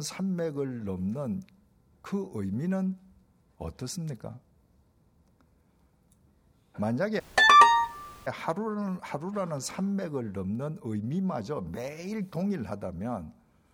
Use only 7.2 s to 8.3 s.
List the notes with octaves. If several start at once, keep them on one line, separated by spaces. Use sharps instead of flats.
A5
D6
A#5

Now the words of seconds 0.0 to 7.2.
산맥을 넘는 그 의미는 어떻습니까? 만약에